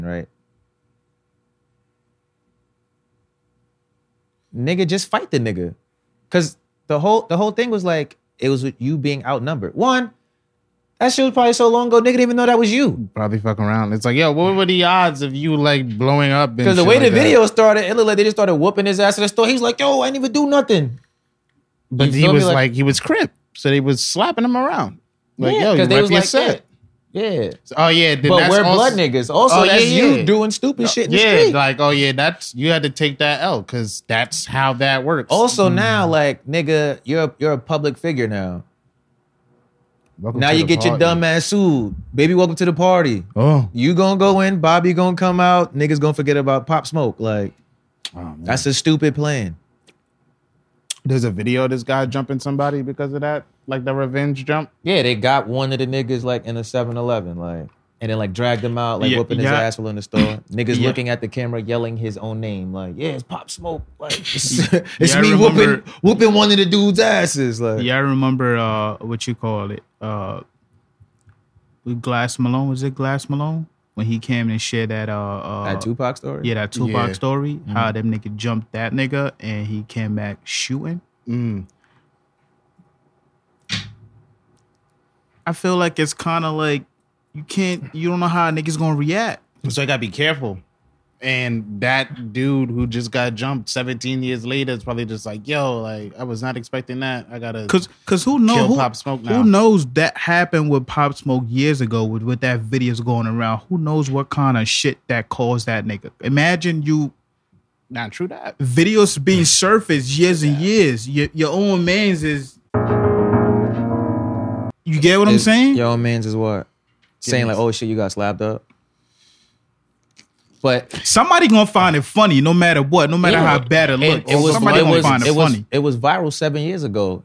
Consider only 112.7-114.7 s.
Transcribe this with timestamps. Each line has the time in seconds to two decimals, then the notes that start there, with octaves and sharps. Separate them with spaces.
112.74 A#1 G#3
112.89 A#1 G#3
113.03 A#1 G#3
113.18 G#2 G#3
113.33 A#1 A#3
113.47 A#1 G#3
113.62 G#1 G#3
113.76 G#1 A#3
113.90 G#1 E4
114.05 G#1 D#4
114.20 G#1
114.35 G#1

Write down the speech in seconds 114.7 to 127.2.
You get what I'm saying? Your own man's is what? Saying like, oh shit, you got slapped up. But Somebody gonna find it funny, no matter what, no matter Yeah. how bad it And looks. It was, Somebody it gonna was, find it, it was, funny. it was viral seven years ago.